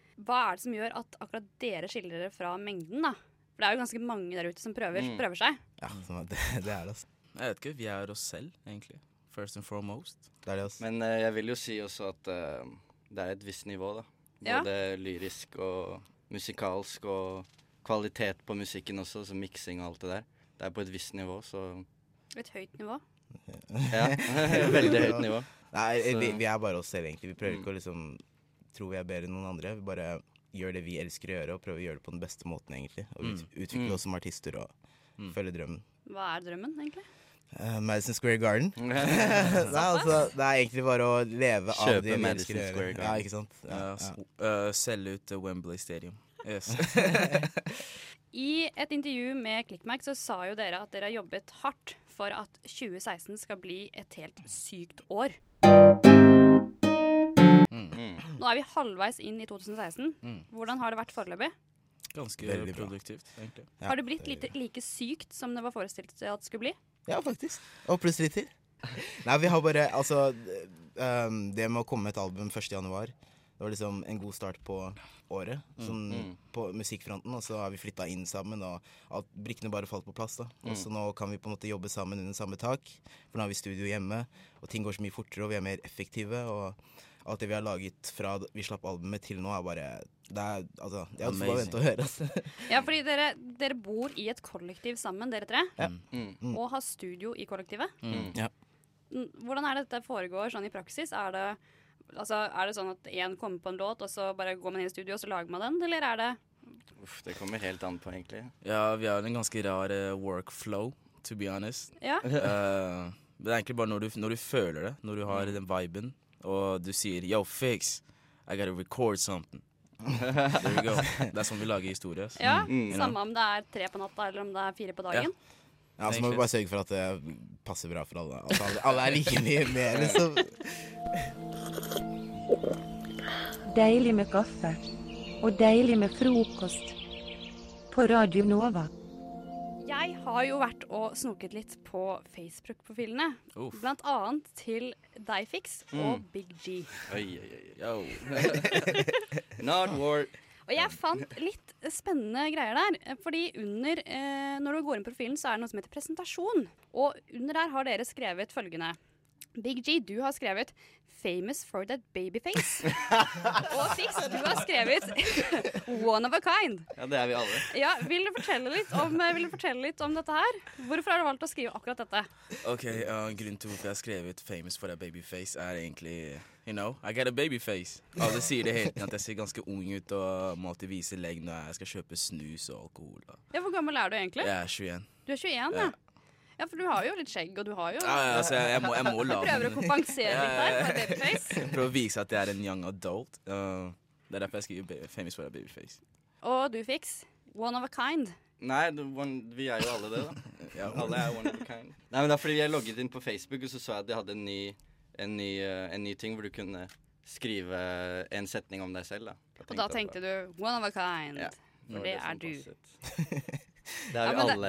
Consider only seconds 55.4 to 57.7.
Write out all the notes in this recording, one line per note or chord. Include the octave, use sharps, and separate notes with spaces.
G2 D#3 F4 D5 D#5 G5
G#2 D#3 C4 G4 E5 G#5
D#4 D#5
D3 F3 F#3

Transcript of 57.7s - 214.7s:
Mm. Nå er vi halvveis inn i 2016. Mm. Hvordan har det vært foreløpig? Ganske Veldig bra. produktivt, egentlig. har det blitt det... like sykt som det var forestilt at det skulle bli? Ja, faktisk. Og pluss litt til. Nei, vi har bare Altså, um, det med å komme med et album 1. januar, det var liksom en god start på året. Sånn Mm. på musikkfronten. Og så har vi flytta inn sammen, og alt, brikkene bare falt på plass. da Og så nå kan vi på en måte jobbe sammen under samme tak, for nå har vi studio hjemme, og ting går så mye fortere, og vi er mer effektive. Og alt det vi har laget fra vi slapp albumet til nå, er bare Det er altså Jeg hadde bare vente å høre, altså. Ja, fordi dere, dere bor i et kollektiv sammen, dere tre. Ja. Mm. Og har studio i kollektivet. Mm. Ja. Mm, Hvordan er det dette foregår sånn i praksis? Er det, altså, er det sånn at én kommer på en låt, og så bare går man inn i studio og så lager man den, eller er det Uff, det kommer helt an på, egentlig. Ja, vi har en ganske rar uh, workflow, to be honest. Ja. uh, det er egentlig bare når du, når du føler det, når du har den viben, og du sier yo, fix, I gotta record something. There we go. Det er sånn vi lager historie. så- Ja, you know. Samme om det er tre på natta eller om det er fire på dagen. Ja, så må vi bare sørge for at det passer bra for alle. Altså, alle, alle er like mye med, liksom. Deilig med kaffe. Og deilig med frokost. På Radio Nova. Jeg har jo vært og snoket litt på Facebook-profilene. Blant annet til Difix og Mm. Big G. Oi, oi, oi. Not war. Og jeg fant litt spennende greier der. Fordi under, eh, når du går inn på profilen, så er det noe som heter presentasjon. Og under der har dere skrevet følgende. Big G, du har skrevet 'Famous for that babyface'. og Fix, du har skrevet 'One of a kind'. Ja, det er vi alle. Ja, vil du om, eh, vil du fortelle litt om dette her? Hvorfor har du valgt å skrive akkurat dette? Ok, uh, Grunnen til hvorfor jeg har skrevet 'famous for that babyface', er egentlig You know, I got a babyface. Alle sier det hele tiden at jeg ser ganske ung ut og må alltid vise legg når jeg skal kjøpe snus og alkohol. Og. Ja, Hvor gammel er du egentlig? Jeg er 21. Du er 21, ja. Ja, for du har jo litt skjegg, og du har jo Ja, ja, altså, jeg, jeg, må, jeg må la prøver å kompensere Ja, litt der ja, for babyface. Prøver å vise at jeg er en young adult. Uh, det er derfor jeg skriver 'famous for a babyface'. Og du, Fix. One of a kind. Nei, one, vi er jo alle det, da. Ja. Alle er one of a kind. Nei, men det er fordi jeg logget inn på Facebook, og så så jeg at de hadde en ny, en ny, eh, en ny ting hvor du kunne skrive en setning om deg selv. Da. Og da tenkte du one of a kind. Ja, For det det er du. Det er Ja, alle.